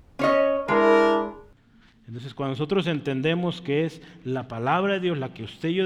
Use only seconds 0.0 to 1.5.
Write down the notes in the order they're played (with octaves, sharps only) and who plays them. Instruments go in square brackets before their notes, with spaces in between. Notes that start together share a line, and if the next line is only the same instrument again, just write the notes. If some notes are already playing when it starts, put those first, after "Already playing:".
[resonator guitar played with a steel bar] C#4 C#5 D#5
[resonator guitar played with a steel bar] G#3 [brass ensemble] D4 E4 A#4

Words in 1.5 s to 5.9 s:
Entonces, cuando nosotros entendemos que es la palabra de Dios la que usted y yo